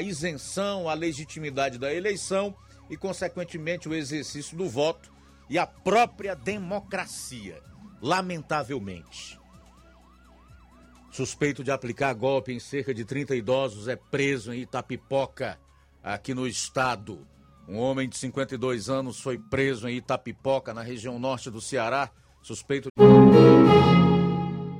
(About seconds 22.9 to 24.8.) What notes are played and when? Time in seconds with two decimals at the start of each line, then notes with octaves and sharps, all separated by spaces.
22.99 C#2 C3 G3 G#4
23.33 C3 G3 C#4 E4 A#4
23.66 F2 C#3 F3 A#3 G#4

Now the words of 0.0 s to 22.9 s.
isenção, a legitimidade da eleição e, consequentemente, o exercício do voto e a própria democracia. Lamentavelmente. Suspeito de aplicar golpe em cerca de 30 idosos é preso em Itapipoca, aqui no estado. Um homem de 52 anos foi preso em Itapipoca, na região norte do Ceará, suspeito